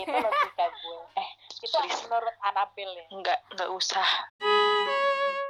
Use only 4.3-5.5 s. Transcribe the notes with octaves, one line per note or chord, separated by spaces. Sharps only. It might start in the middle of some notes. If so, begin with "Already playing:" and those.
G#4 B5
C#5